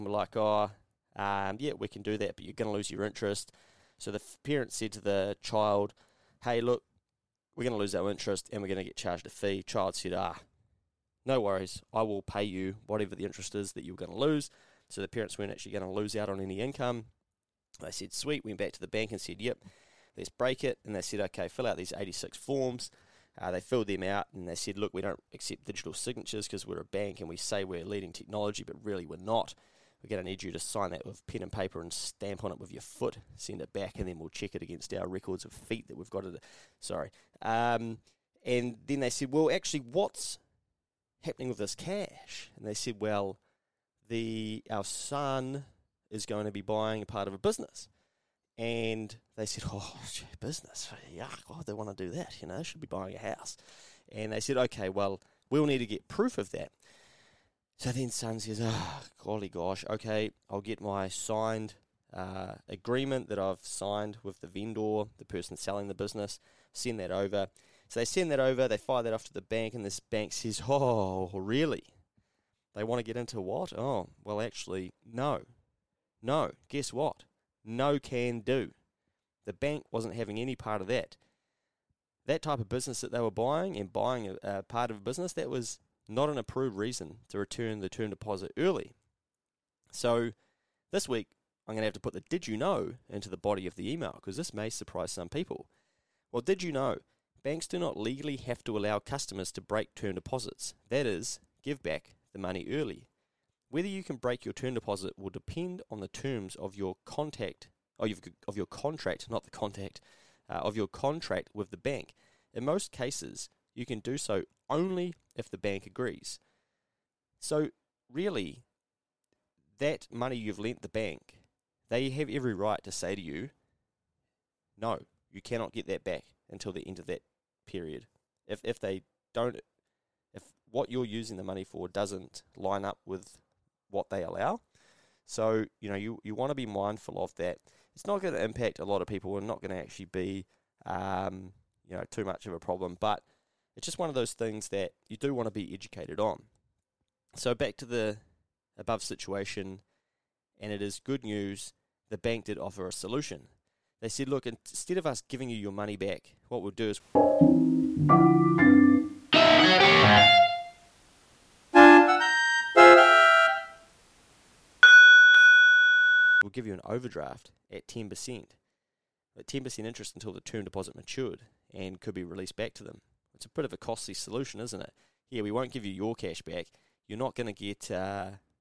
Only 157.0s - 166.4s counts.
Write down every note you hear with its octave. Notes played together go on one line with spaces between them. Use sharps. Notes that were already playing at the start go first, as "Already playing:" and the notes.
C5 C#5 D#5 E5 G5 G#5
E3 C4 D#4
G1 D2
D2 F3 E4 F#5 D6 B6
G2 C4 D#4 A6 C7
D#4 E5
C#5 F#5
G4 C#5
G#2
F5
D4 F4 G#5 A5
F#5 E6
A#5 G6
F4 G#4 C5 E5 F5 E6
E5 G5 F6
F#6
F#6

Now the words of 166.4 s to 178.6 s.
we'll give you an overdraft at 10%, at 10% interest until the term deposit matured and could be released back to them. It's a bit of a costly solution, isn't it? Yeah, we won't give you your cash back. You're not going to get, uh,